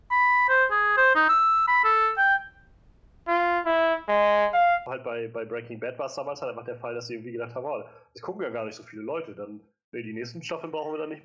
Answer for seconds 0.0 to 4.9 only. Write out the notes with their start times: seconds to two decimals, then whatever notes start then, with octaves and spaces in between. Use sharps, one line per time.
0.11 B5
0.49 C5
0.71 G#4
0.97 C5
1.15 D#4
1.29 E6
1.68 B5
1.84 A4
2.17 G5
3.28 F4
3.66 E4
4.08 G#3
4.54 F5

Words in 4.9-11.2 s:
halt bei, bei Breaking Bad war es damals halt einfach der Fall, dass sie irgendwie gedacht haben, oh, es gucken ja gar nicht so viele Leute, dann, nee, die nächsten Staffeln brauchen wir dann nicht